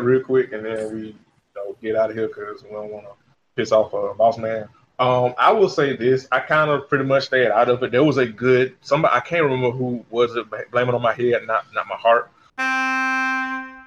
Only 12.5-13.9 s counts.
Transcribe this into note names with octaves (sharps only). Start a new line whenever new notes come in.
C4